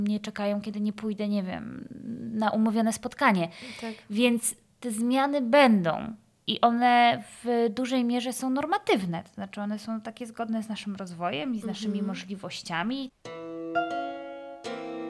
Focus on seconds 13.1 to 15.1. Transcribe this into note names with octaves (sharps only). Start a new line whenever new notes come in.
E3
F5
C#4
E3 A#3 C4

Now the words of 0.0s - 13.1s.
mnie czekają, kiedy nie pójdę, nie wiem, na umówione spotkanie. Tak. Więc te zmiany będą. I one w dużej mierze są normatywne, to znaczy one są takie zgodne z naszym rozwojem i z naszymi mhm. możliwościami,